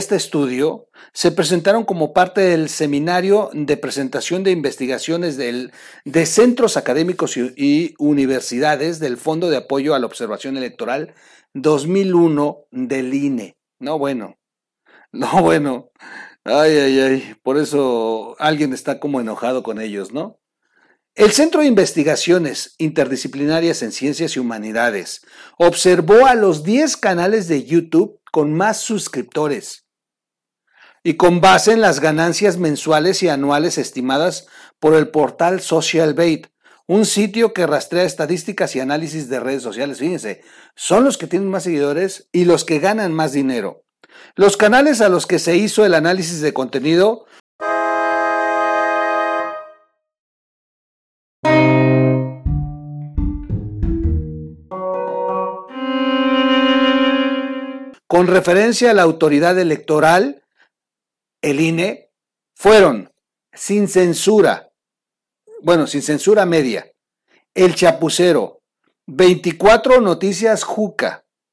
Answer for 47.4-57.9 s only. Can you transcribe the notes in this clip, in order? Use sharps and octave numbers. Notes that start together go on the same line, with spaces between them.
E4 G#4 C5 D#5
C3 D#4
D3
D4
G#2
E4
D#2
F#3
B4
A#5
F#3
C4 C#4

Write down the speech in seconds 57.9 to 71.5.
con referencia a la autoridad electoral el INE fueron sin censura, bueno, sin censura media, El Chapucero, 24 Noticias Juca,